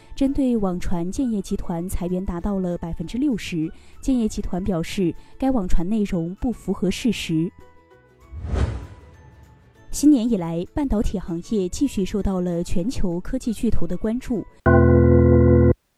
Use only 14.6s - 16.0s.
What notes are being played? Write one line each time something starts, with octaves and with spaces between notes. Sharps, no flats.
E2 B2 A3 C4 F4 B4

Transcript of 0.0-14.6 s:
针对网传建业集团裁员达到了百分之六十，建业集团表示该网传内容不符合事实。新年以来，半导体行业继续受到了全球科技巨头的关注。